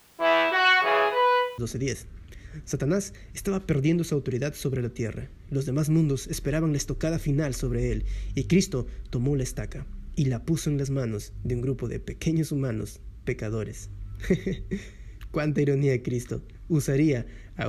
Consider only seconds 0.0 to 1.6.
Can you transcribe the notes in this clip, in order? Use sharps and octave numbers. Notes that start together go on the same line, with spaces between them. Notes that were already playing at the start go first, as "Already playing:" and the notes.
E2 E3 E4
F#4
F#2 C#3 E3 G#4
B4